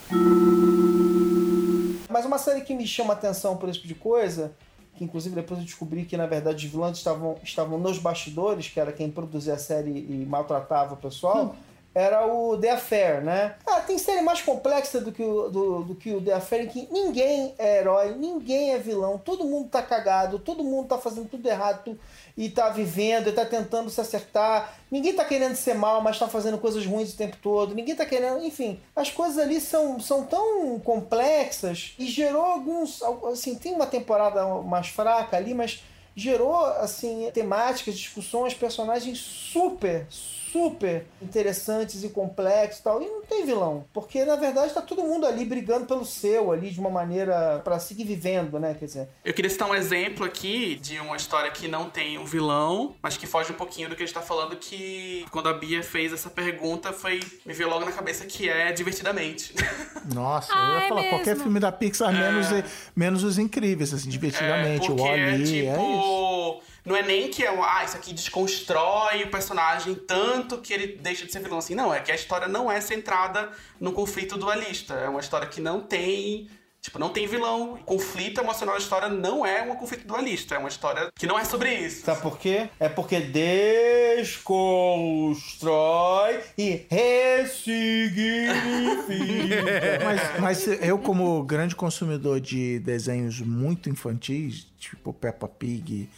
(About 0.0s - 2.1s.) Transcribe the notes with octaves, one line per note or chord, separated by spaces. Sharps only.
F#3 A3 E4 F4 E6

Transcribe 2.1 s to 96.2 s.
Mas uma série que me chama atenção por esse tipo de coisa, que inclusive depois eu descobri que na verdade os vilões estavam, estavam nos bastidores, que era quem produzia a série e maltratava o pessoal. Era o The Affair, né? Ah, tem série mais complexa do que, o, do, do que o The Affair, em que ninguém é herói, ninguém é vilão, todo mundo tá cagado, todo mundo tá fazendo tudo errado e tá vivendo e tá tentando se acertar. Ninguém tá querendo ser mal, mas tá fazendo coisas ruins o tempo todo. Ninguém tá querendo. Enfim, as coisas ali são, são tão complexas e gerou alguns. Assim, tem uma temporada mais fraca ali, mas gerou, assim, temáticas, discussões, personagens super, super interessantes e complexos e tal. E não tem vilão. Porque, na verdade, tá todo mundo ali brigando pelo seu, ali, de uma maneira para seguir vivendo, né? Quer dizer, Eu queria citar um exemplo aqui de uma história que não tem um vilão, mas que foge um pouquinho do que a gente tá falando, que quando a Bia fez essa pergunta, foi me veio logo na cabeça que é Divertidamente. Nossa, Ah, eu ia é falar qualquer filme da Pixar, menos, menos os incríveis, assim, divertidamente, o porque é Wall-E, tipo. é isso. Não é nem que é um, ah, isso aqui desconstrói o personagem tanto que ele deixa de ser vilão assim. Não, é que a história não é centrada no conflito dualista. É uma história que não tem. Tipo, não tem vilão. O conflito emocional da história não é um conflito dualista. É uma história que não é sobre isso. sabe por quê? É porque desconstrói e ressignifica. Mas, mas eu, como grande consumidor de desenhos muito infantis, tipo Peppa Pig